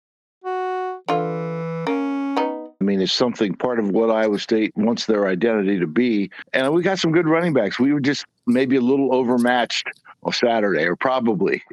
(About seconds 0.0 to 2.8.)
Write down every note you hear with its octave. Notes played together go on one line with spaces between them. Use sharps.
F#4
D3 E3 F4
A#3 C#4
B3 D#4